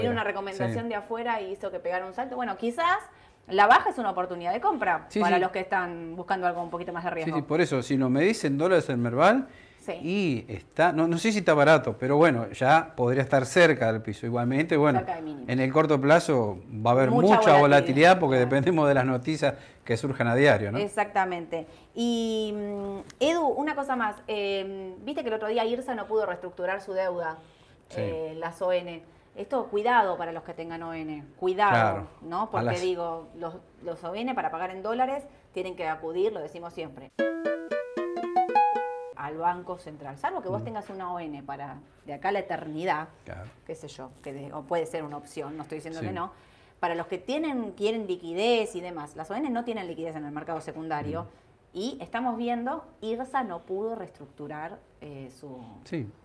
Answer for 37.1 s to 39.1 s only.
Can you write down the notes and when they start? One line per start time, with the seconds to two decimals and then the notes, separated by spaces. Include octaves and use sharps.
37.19 E4 C#5
37.45 B4 D5
37.71 B4 D5
37.97 F4 D#5
38.16 F5
38.23 F4
38.36 F#5
38.49 B4
38.55 G#5
38.75 B4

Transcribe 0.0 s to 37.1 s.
Viene una recomendación de afuera y hizo que pegara un salto. Bueno, quizás la baja es una oportunidad de compra para los que están buscando algo un poquito más de riesgo. Sí, sí, por eso, si no me dicen dólares en Merval, y está, no, no sé si está barato, pero bueno, ya podría estar cerca del piso. Igualmente, bueno, en el corto plazo va a haber mucha, volatilidad, porque dependemos de las noticias que surjan a diario, ¿no? Exactamente. Y mm, Edu, una cosa más, eh, viste que el otro día IRSA no pudo reestructurar su deuda, eh, las ON. Esto, cuidado para los que tengan ON, cuidado, ¿no? Porque digo, los, los ON para pagar en dólares tienen que acudir, lo decimos siempre,